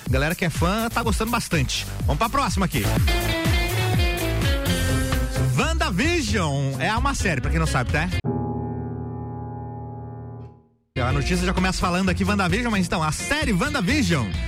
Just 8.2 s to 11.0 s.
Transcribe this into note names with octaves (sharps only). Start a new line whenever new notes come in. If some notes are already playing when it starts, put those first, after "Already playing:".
D#1 E2